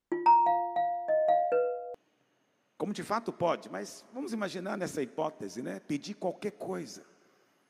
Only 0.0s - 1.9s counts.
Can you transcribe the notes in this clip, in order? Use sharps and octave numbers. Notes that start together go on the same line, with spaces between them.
F4
A#5
F5
F5
D#5
F5
B4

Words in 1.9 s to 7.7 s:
como de fato pode, mas vamos imaginar nessa hipótese, né? Pedir qualquer coisa